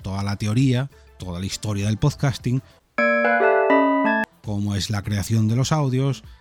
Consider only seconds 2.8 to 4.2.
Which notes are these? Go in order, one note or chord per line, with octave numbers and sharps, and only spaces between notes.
A#3 D5 E6 G#6 C#7 D7
B4 F5 G#5 F#6
G4 A4 D5 E5 A5
C#4 D#5 B5 B6
A3 A5 G#6 A6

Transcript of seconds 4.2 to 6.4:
cómo es la creación de los audios,